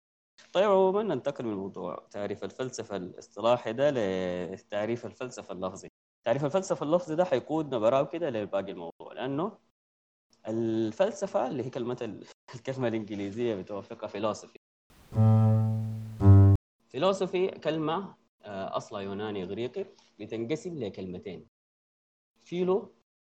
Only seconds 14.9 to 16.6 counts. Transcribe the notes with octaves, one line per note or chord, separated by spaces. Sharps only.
A2
G2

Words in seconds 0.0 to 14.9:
طيب عموما ننتقل من موضوع تعريف الفلسفة الاصطلاحي ده لتعريف الفلسفة اللفظي. تعريف الفلسفة اللفظي ده حيقودنا براه كده لباقي الموضوع لأنه الفلسفة اللي هي كلمة الكلمة الإنجليزية بتوافقها philosophy